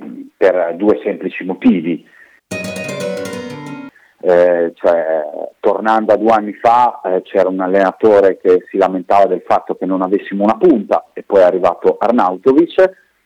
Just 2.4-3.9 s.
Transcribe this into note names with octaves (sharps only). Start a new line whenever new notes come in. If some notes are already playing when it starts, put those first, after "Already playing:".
F#2 C#5 D#5
C#5 D#5
B3
C#5 D#5
C#3 C5 D5
F#3 B4 C#5
F#2
A#4 C5
B3
D3
C#4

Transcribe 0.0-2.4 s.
per due semplici motivi.